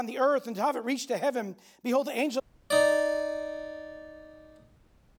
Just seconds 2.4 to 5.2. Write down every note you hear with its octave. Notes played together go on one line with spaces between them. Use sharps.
D#4 D5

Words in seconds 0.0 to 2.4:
the earth, and to have it reach to heaven, behold, the angel